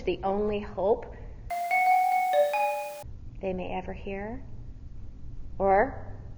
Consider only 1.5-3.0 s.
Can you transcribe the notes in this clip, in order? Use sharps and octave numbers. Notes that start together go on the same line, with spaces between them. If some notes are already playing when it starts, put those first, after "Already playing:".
F5
F#5
F#5
G5
F#5
D5
G#5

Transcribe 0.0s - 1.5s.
the only hope